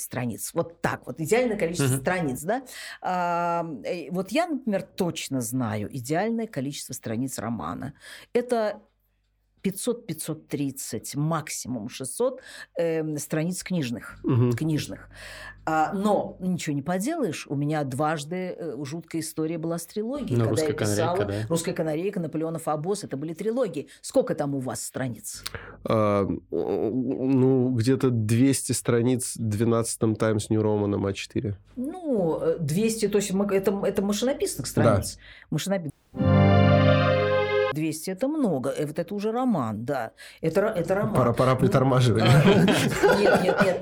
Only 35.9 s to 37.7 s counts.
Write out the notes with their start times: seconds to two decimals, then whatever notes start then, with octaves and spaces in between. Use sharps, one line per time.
36.15 G2 D3 G3 C4 D5 F5
36.60 C5 D#5
37.05 G#4 C5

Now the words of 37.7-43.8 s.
200– это много. Э, вот это уже роман, да. Это, это роман. Пора, пора притормаживать. Нет, нет, нет.